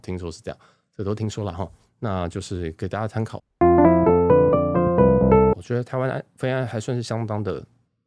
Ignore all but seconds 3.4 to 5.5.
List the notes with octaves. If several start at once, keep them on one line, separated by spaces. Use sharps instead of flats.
F2 F4
D4
F3 E4
F2 A4
D3 B4
F2 D5
F3 C5
C2 B4
C2
A4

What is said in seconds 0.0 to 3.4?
听说是这样，这都听说了哈。那就是给大家参考。